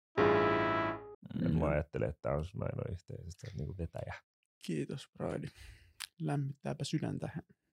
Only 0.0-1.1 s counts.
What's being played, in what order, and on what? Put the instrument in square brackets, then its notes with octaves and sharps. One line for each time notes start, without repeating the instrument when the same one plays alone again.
[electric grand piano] A1 G2 F4 [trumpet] E4 [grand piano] G#4